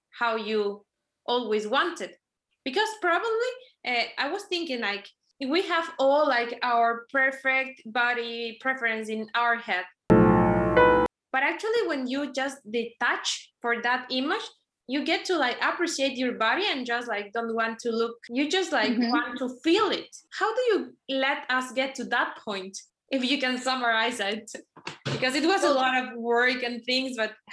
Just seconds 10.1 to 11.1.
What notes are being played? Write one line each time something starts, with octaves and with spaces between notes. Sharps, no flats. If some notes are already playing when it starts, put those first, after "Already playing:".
Already playing: B1 A2 F3 A4
B4